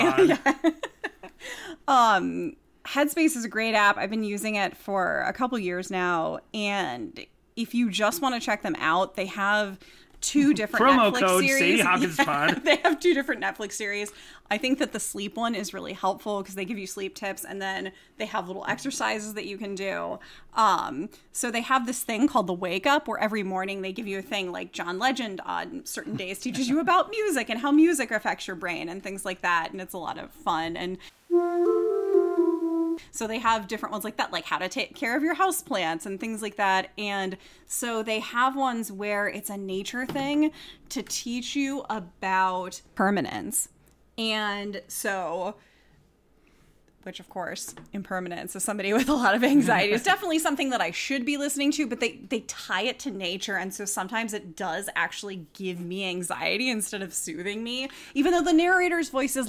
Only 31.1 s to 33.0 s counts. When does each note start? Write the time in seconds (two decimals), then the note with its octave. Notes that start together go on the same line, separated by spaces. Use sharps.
31.31 F4
31.66 A4
31.90 G4
32.14 F4
32.37 E4
32.61 E4